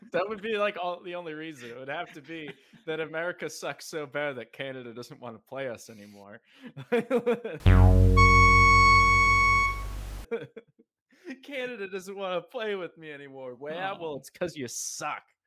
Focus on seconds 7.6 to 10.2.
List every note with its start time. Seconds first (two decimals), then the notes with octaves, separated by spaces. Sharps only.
7.66 G1 F#2
8.17 C#6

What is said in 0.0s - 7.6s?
That would be like all the only reason. It would have to be that America sucks so bad that Canada doesn't want to play us anymore.